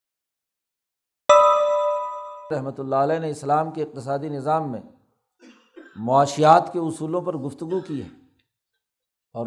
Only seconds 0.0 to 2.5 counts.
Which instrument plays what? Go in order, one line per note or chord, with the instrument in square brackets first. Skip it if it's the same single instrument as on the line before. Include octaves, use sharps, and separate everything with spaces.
[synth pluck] D5 B5 D#6 E6